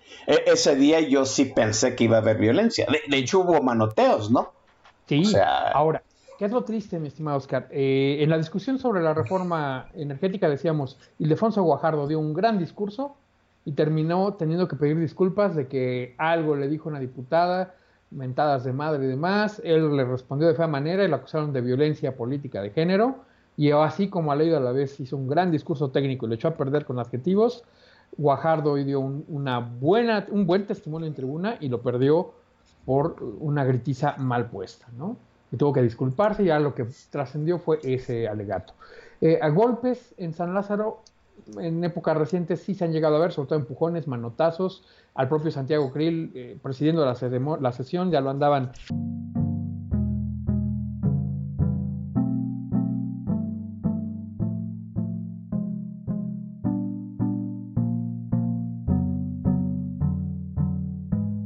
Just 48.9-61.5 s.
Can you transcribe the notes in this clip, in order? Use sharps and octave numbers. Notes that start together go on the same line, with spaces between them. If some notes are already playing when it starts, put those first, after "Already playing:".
Already playing: G2 D3 F3 A#3
G2 D3 F3 A#3
E2 B2 G#3
E2 B2 G#3
F2 C#3 E3 G3
F2 C#3 E3 G3
B2 F#3 A3 C4
B2 F#3 A3 C4
G2 E3 A3
G2 E3 A3
A2 F3 A3
A2 F3 A3
C3 F3 G#3
C3 F3 G#3
A#2 G3 B3 D4
A#2 G3 B3 D4
A#2 F3 A#3
A#2 F3 A#3
F2 C#3 F#3 B3
F2 C#3 F#3 B3
F2 D3 F#3
F2 D3 F#3
G#2 E3 G#3